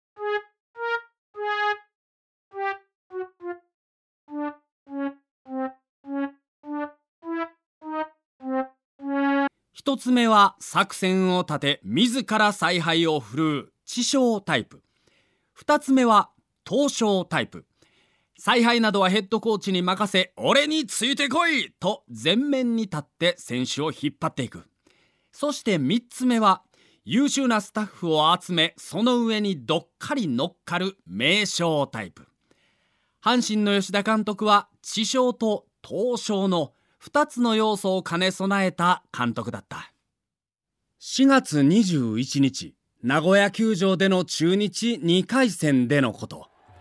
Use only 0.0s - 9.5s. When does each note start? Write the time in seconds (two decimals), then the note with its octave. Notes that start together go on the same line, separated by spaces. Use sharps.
0.18 G#4
0.77 A#4
1.36 G#4
2.54 G4
3.13 F#4
3.42 F4
4.30 D4
4.89 C#4
5.48 C4
6.06 C#4
6.66 D4
7.24 E4
7.83 D#4
8.42 C4
9.01 C#4